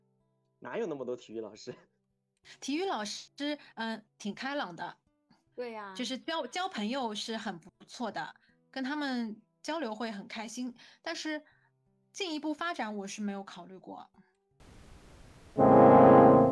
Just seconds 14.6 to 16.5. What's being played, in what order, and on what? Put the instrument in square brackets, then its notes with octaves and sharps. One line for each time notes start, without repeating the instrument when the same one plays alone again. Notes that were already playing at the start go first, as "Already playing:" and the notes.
[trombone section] E2 A2 C#3 G#3 A#3 C4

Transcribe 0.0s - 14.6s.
哪有那么多体育老师？体育老师，嗯，挺开朗的，对呀、就是交交朋友是很不错的，跟他们交流会很开心。但是进一步发展我是没有考虑过，